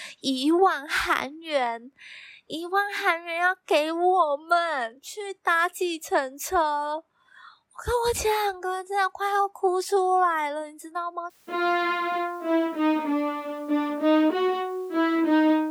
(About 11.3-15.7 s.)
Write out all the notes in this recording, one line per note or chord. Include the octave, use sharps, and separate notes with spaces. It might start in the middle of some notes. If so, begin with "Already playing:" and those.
F4
E4
D#4
D4
D4
D#4
F#4
E4
D#4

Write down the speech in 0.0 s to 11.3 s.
一万韩元，一万韩元要给我们去搭计程车。我跟我前两个真的快要哭出来了，你知道吗？